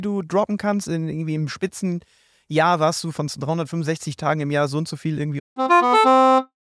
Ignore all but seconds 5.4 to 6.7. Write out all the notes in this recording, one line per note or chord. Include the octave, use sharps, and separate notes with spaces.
C4
F4
B3
A4
C4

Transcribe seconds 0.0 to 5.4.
du droppen kannst? In, irgendwie im Spitzenjahr warst du von 365 Tagen im Jahr so und so viel irgendwie